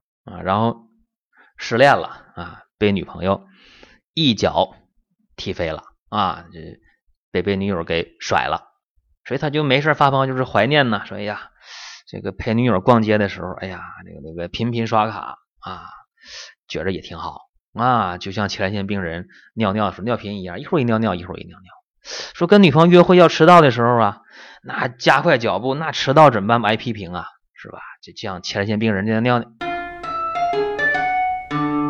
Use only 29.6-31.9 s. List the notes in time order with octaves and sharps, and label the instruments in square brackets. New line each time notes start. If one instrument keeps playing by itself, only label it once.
[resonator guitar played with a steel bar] F4
E5
F5
G#4
D5
F#5
D3